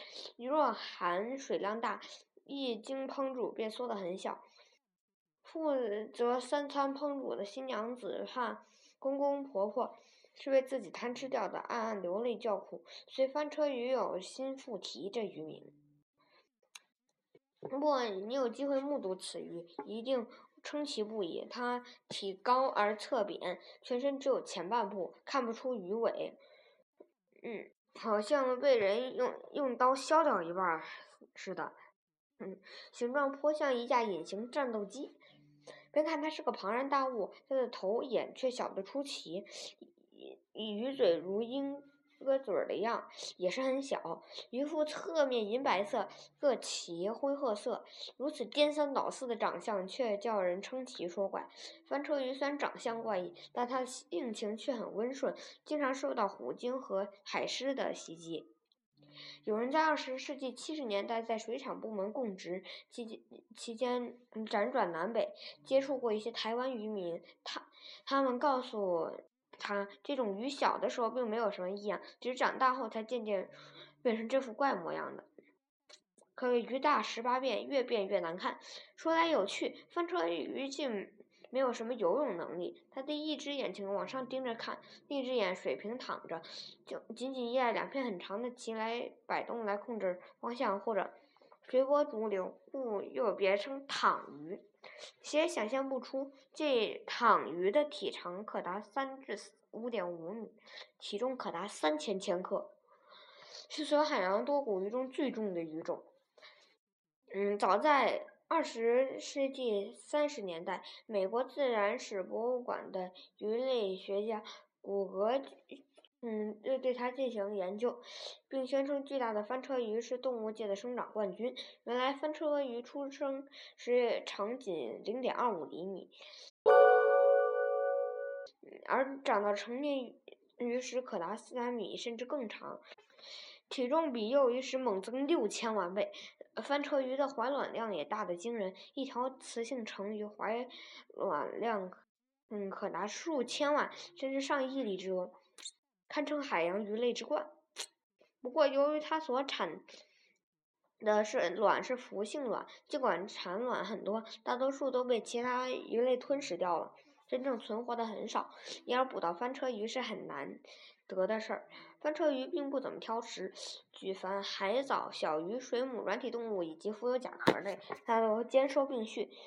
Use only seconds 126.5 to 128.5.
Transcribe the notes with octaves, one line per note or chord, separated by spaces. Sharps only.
A4 B4 C#5 F#5 D6 F#6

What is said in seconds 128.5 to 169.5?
而长到成年鱼时可达三米甚至更长，体重比幼鱼时猛增六千万倍。翻车鱼的怀卵量也大得惊人，一条雌性成鱼怀卵量嗯可达数千万甚至上亿粒之多，堪称海洋鱼类之冠。不过，由于它所产的是卵是浮性卵，尽管产卵很多，大多数都被其他鱼类吞食掉了，真正存活的很少。因而捕到翻车鱼是很难得的事儿。翻车鱼并不怎么挑食，举凡海藻、小鱼、水母、软体动物以及浮游甲壳类，它都兼收并蓄。